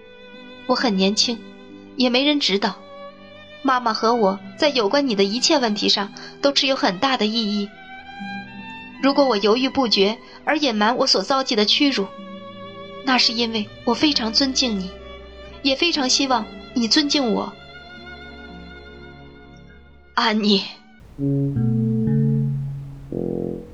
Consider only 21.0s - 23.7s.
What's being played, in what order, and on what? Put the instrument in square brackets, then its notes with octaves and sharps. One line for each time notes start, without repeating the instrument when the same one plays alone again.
[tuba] C#3
[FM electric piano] B2 [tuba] A3
[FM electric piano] C#3
[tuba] F1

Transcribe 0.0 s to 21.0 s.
我很年轻，也没人知道。妈妈和我在有关你的一切问题上都持有很大的意义。如果我犹豫不决而隐瞒我所遭际的屈辱，那是因为我非常尊敬你，也非常希望你尊敬我，安妮。